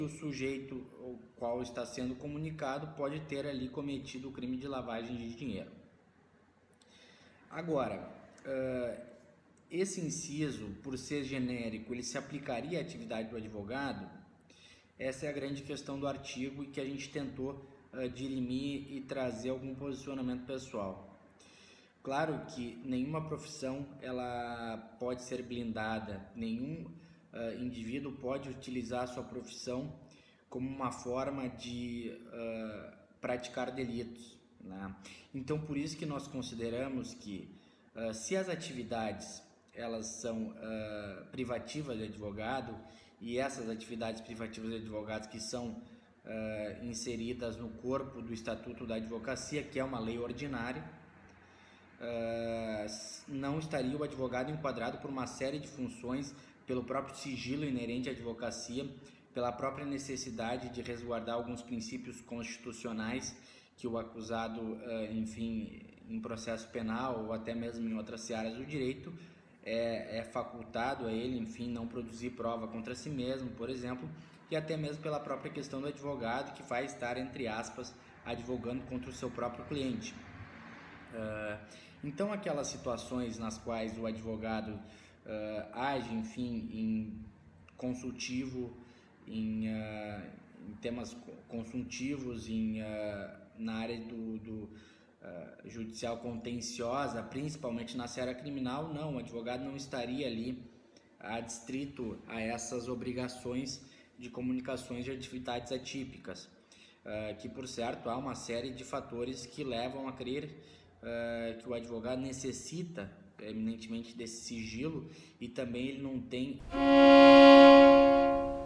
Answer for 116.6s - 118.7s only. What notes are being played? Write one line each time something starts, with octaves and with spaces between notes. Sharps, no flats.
C#4 F4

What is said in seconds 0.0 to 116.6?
o sujeito o qual está sendo comunicado pode ter ali cometido o crime de lavagem de dinheiro. Agora, uh, esse inciso, por ser genérico, ele se aplicaria à atividade do advogado? Essa é a grande questão do artigo e que a gente tentou uh, dirimir e trazer algum posicionamento pessoal. Claro que nenhuma profissão ela pode ser blindada, nenhum uh, indivíduo pode utilizar a sua profissão como uma forma de uh, praticar delitos. Né? Então, por isso que nós consideramos que uh, se as atividades elas são privativas de advogado e essas atividades privativas de advogados que são inseridas no corpo do Estatuto da Advocacia, que é uma lei ordinária, uh, não estaria o advogado enquadrado por uma série de funções pelo próprio sigilo inerente à advocacia, pela própria necessidade de resguardar alguns princípios constitucionais que o acusado, uh, enfim, em processo penal ou até mesmo em outras searas do direito, é, é, facultado a ele, enfim, não produzir prova contra si mesmo, por exemplo, e até mesmo pela própria questão do advogado que vai estar, entre aspas, advogando contra o seu próprio cliente. Uh, então, aquelas situações nas quais o advogado uh, age, enfim, em consultivo, em, uh, em temas consultivos, em, na área do, do judicial contenciosa, principalmente na seara criminal, não, o advogado não estaria ali adstrito a essas obrigações de comunicações de atividades atípicas, que por certo há uma série de fatores que levam a crer uh, que o advogado necessita eminentemente desse sigilo e também ele não tem,